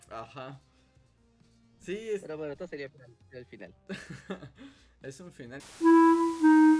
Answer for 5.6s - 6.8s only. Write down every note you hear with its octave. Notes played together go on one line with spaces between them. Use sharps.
E4
D#4